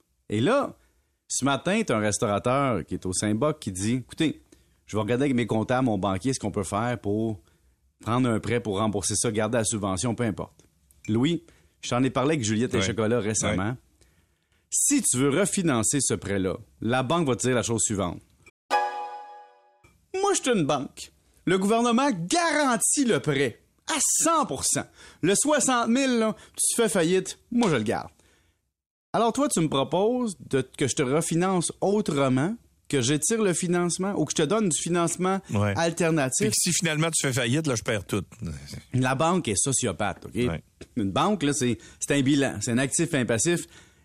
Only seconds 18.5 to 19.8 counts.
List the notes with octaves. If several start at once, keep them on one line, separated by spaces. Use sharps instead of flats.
F#4 B4 D5 G#5